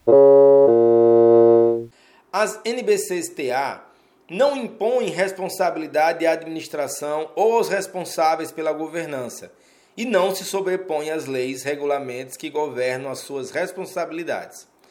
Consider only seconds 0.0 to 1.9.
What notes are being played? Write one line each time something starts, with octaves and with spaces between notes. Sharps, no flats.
A#2
C#3
A#2